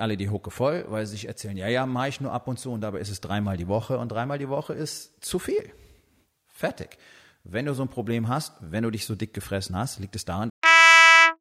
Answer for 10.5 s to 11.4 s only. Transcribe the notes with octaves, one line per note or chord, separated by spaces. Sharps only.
E4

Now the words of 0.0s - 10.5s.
alle die Hucke voll, weil sie sich erzählen, ja, ja, mache ich nur ab und zu und dabei ist es dreimal die Woche und dreimal die Woche ist zu viel. Fertig. Wenn du so ein Problem hast, wenn du dich so dick gefressen hast, liegt es daran,